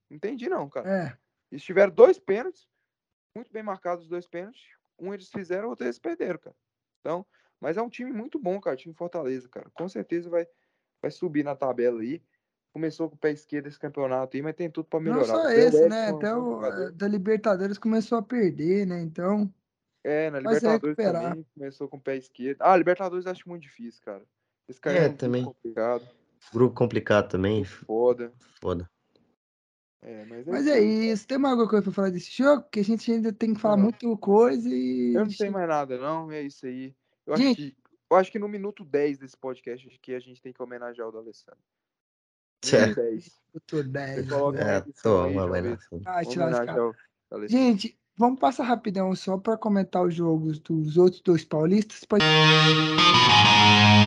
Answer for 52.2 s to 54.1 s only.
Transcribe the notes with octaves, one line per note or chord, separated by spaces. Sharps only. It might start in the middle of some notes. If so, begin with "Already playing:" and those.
Already playing: D#3
F3
B2
G#2
G#2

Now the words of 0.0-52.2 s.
Entendi não, cara. É. Eles tiveram dois pênaltis, muito bem marcados os dois pênaltis. Um eles fizeram, outro eles perderam, cara. Então, mas é um time muito bom, cara, time Fortaleza, cara. Com certeza vai, vai subir na tabela aí. Começou com o pé esquerdo esse campeonato aí, mas tem tudo para melhorar. Não só esse, né? Até bom o jogador. da Libertadores começou a perder, né? Então, É, na Libertadores também começou com o pé esquerdo. Ah, Libertadores eu acho muito difícil, cara. Esse cara É, é, um grupo também. complicado, Grupo complicado também. foda. Foda. É, mas é mas isso é isso. Tem mais alguma coisa pra falar desse jogo? Que a gente ainda tem que falar Não. muito coisa e. Eu não sei mais nada, não. É isso aí. Eu acho Gente. que, eu acho que no minuto 10 desse podcast aqui a gente tem que homenagear o D'Alessandro. Certo. Minuto 10. Doutor 10. Você coloca né? uma É, toma, vai. Ah, te lascar. O. Gente, vamos passar rapidão só para comentar os jogos dos outros dois paulistas, para a